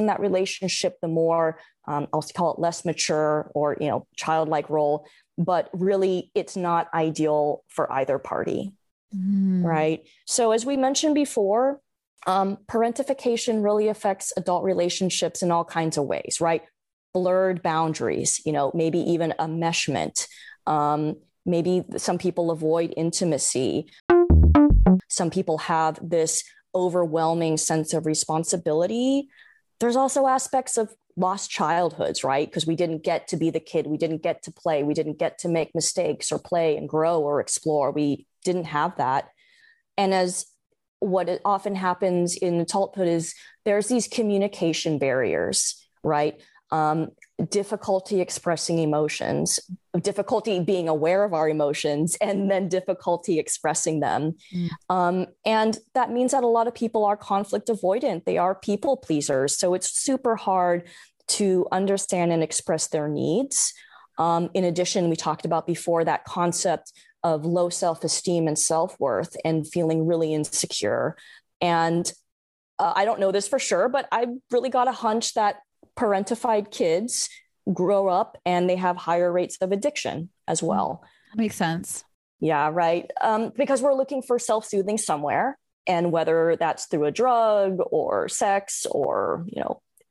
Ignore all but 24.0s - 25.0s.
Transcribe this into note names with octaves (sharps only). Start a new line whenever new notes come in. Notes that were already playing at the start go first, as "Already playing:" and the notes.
F4
D#2
D#2
D4
F#1
F#3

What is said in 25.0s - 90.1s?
Some people have this overwhelming sense of responsibility. There's also aspects of lost childhoods, right? Because we didn't get to be the kid, we didn't get to play, we didn't get to make mistakes or play and grow or explore. We didn't have that. And as what often happens in adulthood is there's these communication barriers, right? Um, difficulty expressing emotions, difficulty being aware of our emotions, and then difficulty expressing them. Mm. Um, and that means that a lot of people are conflict avoidant, they are people pleasers. So it's super hard to understand and express their needs. Um, in addition, we talked about before that concept of low self esteem and self worth and feeling really insecure. And uh, I don't know this for sure, but I really got a hunch that parentified kids grow up and they have higher rates of addiction as mm, well. That makes sense. Yeah, right. Um, because we're looking for self soothing somewhere. And whether that's through a drug or sex or, you know,